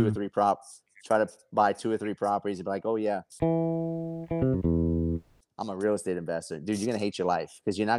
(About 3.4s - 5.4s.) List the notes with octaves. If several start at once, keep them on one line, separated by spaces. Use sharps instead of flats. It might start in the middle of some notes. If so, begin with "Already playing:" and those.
E3
E3
C3
F#2
E2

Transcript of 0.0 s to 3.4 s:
or hmm. three props. Try to buy two or three properties and be like, oh yeah,